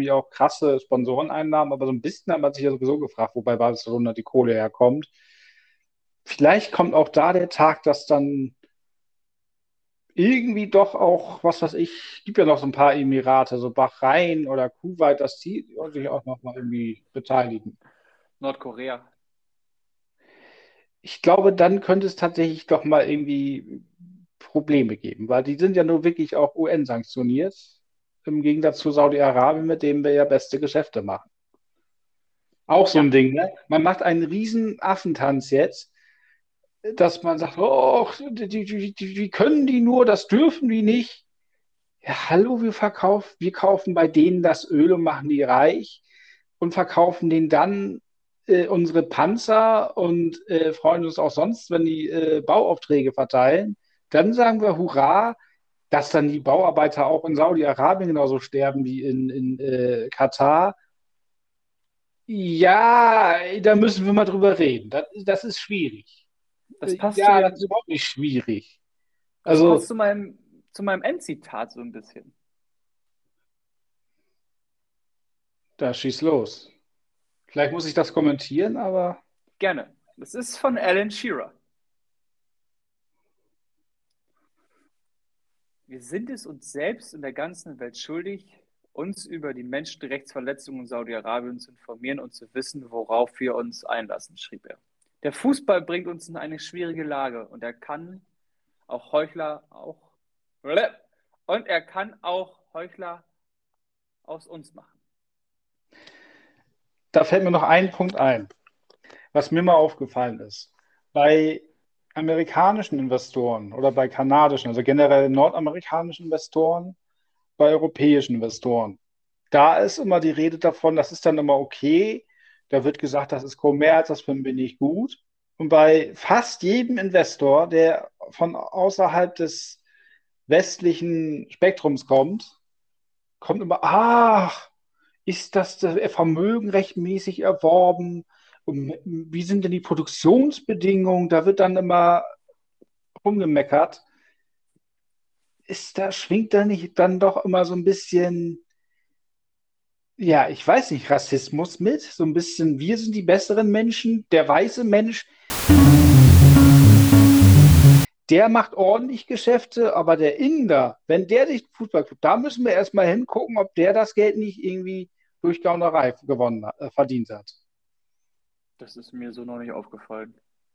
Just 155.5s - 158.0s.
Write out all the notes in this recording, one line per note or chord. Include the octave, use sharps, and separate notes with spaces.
F2 D4
C#4
C#3 D4
E2
C3
F2
C#3
E2 C#4
C#3
G#2
G#2 C#4
G2
D3
E2
C#3